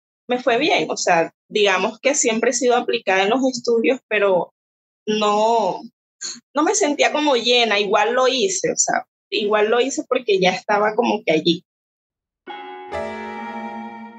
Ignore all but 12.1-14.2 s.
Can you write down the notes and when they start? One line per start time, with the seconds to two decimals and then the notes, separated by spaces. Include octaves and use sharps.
12.48 F#4 G#5
12.92 A3 G#4 A#4 D5 E5
13.37 A#2